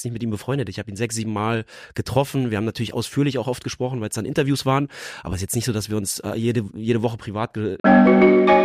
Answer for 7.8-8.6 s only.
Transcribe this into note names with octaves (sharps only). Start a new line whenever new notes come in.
G3 B3 D4 C#5 G5
F#4 B4
F#4 D#5
F#4 C#5 D#5 G#5 D6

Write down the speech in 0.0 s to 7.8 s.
nicht mit ihm befreundet, ich habe ihn sechs, sieben Mal getroffen, wir haben natürlich ausführlich auch oft gesprochen, weil es dann Interviews waren, aber es ist jetzt nicht so, dass wir uns äh, jede, jede Woche privat ge